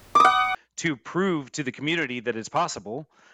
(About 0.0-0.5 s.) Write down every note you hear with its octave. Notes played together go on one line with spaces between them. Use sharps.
F#5 D6 D#6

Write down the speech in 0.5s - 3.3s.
to prove to the community that it's possible.